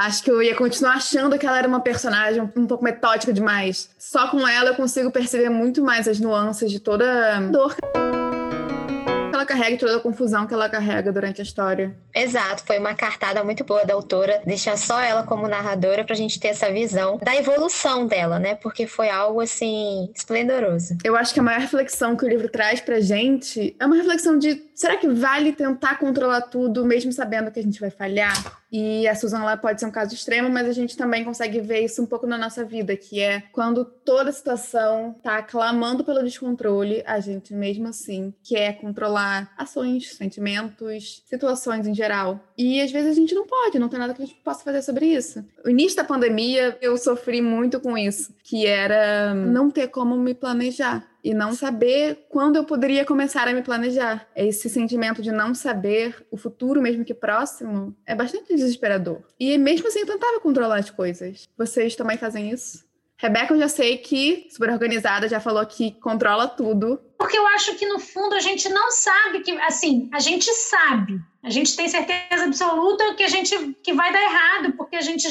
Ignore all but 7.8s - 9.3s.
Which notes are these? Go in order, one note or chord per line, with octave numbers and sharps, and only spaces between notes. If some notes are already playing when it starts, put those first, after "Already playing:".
C#5
B3 E4 B4
E4
E4
D#3
C#4
C#4
F#3 B3 B4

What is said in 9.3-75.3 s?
ela carrega e toda a confusão que ela carrega durante a história. Exato, foi uma cartada muito boa da autora, deixar só ela como narradora pra gente ter essa visão da evolução dela, né? Porque foi algo assim esplendoroso. Eu acho que a maior reflexão que o livro traz pra gente é uma reflexão de será que vale tentar controlar tudo mesmo sabendo que a gente gente vai falhar. E a Susan ela pode ser um caso extremo, mas a gente também consegue ver isso um pouco na nossa vida, que é quando toda a situação tá clamando pelo descontrole, a gente mesmo assim quer controlar ações, sentimentos, situações em geral. E às vezes a gente não pode, não tem nada que a gente possa fazer sobre isso. O início da pandemia, eu sofri muito com isso, que era não ter como me planejar e não saber quando eu poderia começar a me planejar. Esse sentimento de não saber o futuro, mesmo que próximo, é bastante desesperador. E mesmo assim eu tentava controlar as coisas. Vocês também fazem isso? Rebeca, eu já sei que, super organizada, já falou que controla tudo. Porque eu acho que, no fundo, a gente não sabe que, assim, a gente sabe. A gente tem certeza absoluta que a gente que vai dar errado, porque a gente